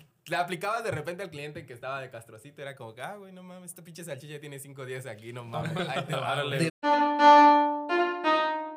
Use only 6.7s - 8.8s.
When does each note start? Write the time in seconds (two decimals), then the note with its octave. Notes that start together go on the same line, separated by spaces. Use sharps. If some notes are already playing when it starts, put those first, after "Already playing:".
6.83 D4
7.19 D4
7.89 F4
8.24 D#4